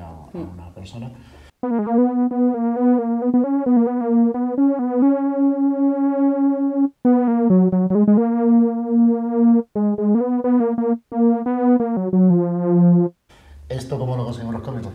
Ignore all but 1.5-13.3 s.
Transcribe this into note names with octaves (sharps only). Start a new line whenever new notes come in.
B3
A#3
G#3
A#3
B3
B3
A#3
B3
A#3
B3
B3
C#4
B3
A#3
B3
A#3
B3
C#4
B3
C#4
B3
A#3
F#3
F#3
F#3
G#3
G#3
A#3
G#3
G#3
A#3
B3
B3
A#3
A#3
A#3
B3
A#3
F#3
F#3
F3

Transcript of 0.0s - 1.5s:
a, a Mm. una persona.